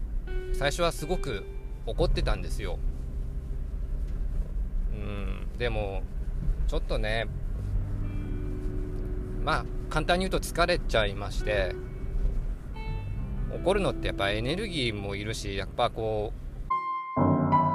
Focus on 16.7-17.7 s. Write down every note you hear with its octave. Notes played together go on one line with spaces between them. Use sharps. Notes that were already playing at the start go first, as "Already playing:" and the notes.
Already playing: C6
G1 F#2 D#3
B5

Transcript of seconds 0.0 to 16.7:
最初はすごく怒ってたんですよ。うんでもちょっとねまあ簡単に言うと疲れちゃいまして怒るのってやっぱエネルギーもいるしやっぱこ